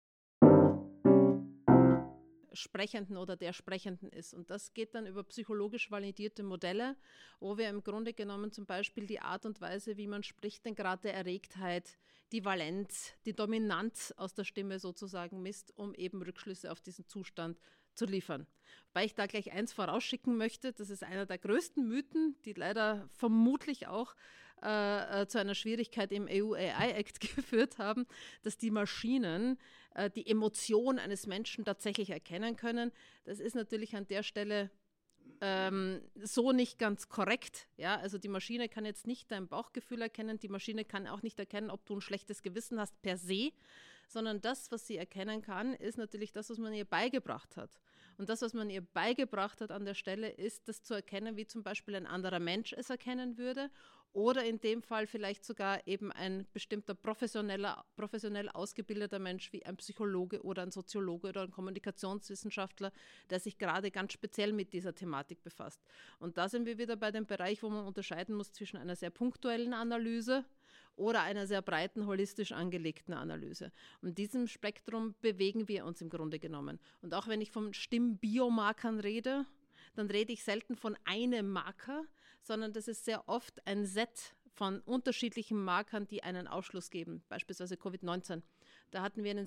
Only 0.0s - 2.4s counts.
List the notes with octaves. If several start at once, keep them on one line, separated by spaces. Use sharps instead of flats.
G1 G2 D#3 G3 C4
C3 G3 C#4
C2 C3 F3 C4